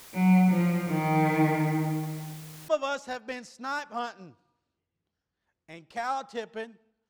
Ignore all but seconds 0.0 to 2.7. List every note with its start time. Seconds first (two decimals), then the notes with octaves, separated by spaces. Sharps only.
0.14 F#3
0.51 F3
0.89 D#3